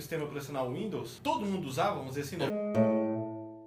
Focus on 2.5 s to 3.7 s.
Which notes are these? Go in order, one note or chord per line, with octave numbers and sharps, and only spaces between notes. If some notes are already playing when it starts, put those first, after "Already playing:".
Already playing: G#3
A2